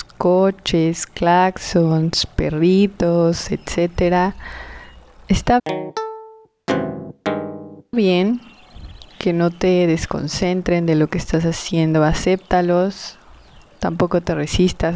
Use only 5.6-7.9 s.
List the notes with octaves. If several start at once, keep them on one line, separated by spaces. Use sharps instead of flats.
D#3 F#3
A4
G#1 F#2 C3 E3 C5 F#5
G2 D#3 G#3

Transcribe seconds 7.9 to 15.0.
bien que no te desconcentren de lo que estás haciendo, acéptalos, Tampoco te resistas